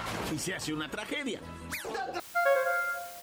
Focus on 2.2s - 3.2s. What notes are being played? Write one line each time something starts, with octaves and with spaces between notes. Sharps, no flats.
F5
C#5
C5
F5